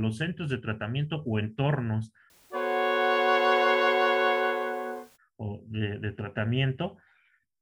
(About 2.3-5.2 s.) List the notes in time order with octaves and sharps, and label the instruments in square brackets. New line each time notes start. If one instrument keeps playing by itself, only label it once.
[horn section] B3 F#4 A4 C5 C#5 F#5